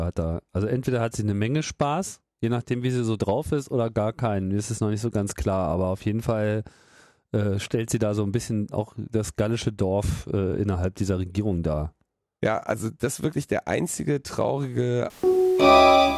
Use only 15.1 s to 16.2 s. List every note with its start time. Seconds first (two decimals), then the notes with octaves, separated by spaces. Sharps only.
15.23 F#4
15.60 C#2 E4 D#5 G5 D6 D#6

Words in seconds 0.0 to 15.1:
hat da, also entweder hat sie eine Menge Spaß, je nachdem wie sie so drauf ist, oder gar keinen. Mir ist es noch nicht so ganz klar, aber auf jeden Fall äh, stellt sie da so ein bisschen auch das gallische Dorf äh, innerhalb dieser Regierung dar. Ja, also das ist wirklich der einzige traurige